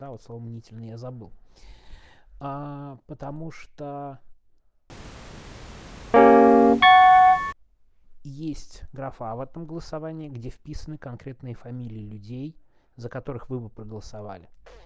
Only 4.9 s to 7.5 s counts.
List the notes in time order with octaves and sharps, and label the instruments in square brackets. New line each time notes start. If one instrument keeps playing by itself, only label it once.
[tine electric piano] A#3 C#4 G4
[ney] F#5 [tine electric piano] C#6 A6